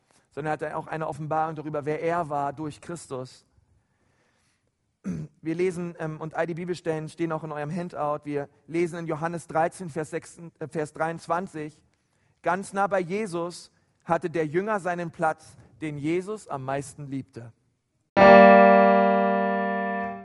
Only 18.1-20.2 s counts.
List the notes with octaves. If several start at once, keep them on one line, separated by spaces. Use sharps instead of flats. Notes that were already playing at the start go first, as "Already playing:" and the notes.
G3 A#3